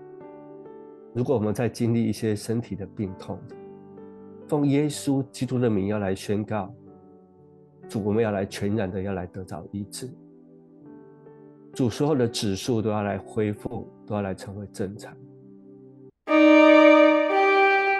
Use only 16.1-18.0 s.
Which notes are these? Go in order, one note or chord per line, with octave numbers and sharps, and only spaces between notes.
D#4 D5
G4